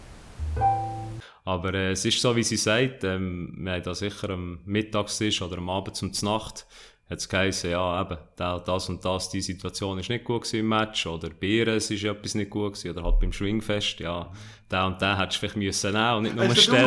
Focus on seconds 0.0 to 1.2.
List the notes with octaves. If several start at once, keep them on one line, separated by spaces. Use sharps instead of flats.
D#2
A2 B4 C5 G5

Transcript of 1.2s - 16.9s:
Aber, äh, es ist so, wie sie sagt, ähm, wir haben da sicher am Mittagstisch oder am Abend zum Nacht, hat es geheißen, ja, eben, das und das, die Situation ist nicht gut im Match, oder bei ihr ist etwas nicht gut gewesen, oder halt beim Schwingfest, ja, der und der hättest du vielleicht müssen nehmen und nicht nur stellen.